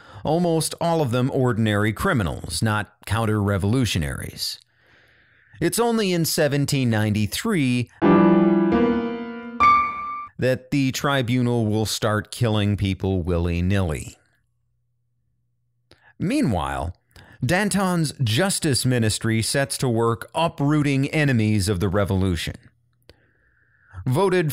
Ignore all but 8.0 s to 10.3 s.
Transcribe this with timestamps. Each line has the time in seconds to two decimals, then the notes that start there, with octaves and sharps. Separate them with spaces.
8.02 E3 F3 G3 D4
8.72 A#3 B3
9.60 D6 C#7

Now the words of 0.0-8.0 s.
almost all of them ordinary criminals, not counter revolutionaries. It's only in 1793